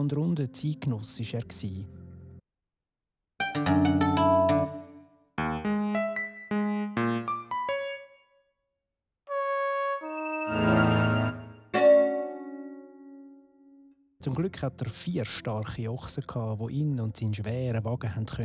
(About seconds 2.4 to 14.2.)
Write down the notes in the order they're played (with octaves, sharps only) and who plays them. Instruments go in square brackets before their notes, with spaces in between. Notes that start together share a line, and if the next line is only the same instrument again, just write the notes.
[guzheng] G5
D3
F#2
F#5
A4
E4
D3
[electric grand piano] D#2
G#3
E5
B6
G#3
A#2
D6
B5
C#5
[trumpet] C#5
[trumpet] D#4 [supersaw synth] E7
[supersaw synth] E2 A2 F6
[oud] C#4 D4 F#4